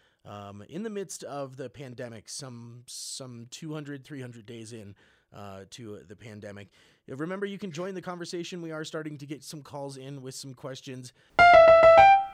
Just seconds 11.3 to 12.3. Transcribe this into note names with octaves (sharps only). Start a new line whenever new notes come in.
F5
E5
E5
E5
G5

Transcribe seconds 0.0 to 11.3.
um, in the midst of the pandemic, some some 200, 300 days in uh, to the pandemic. Remember, you can join the conversation. We are starting to get some calls in with some questions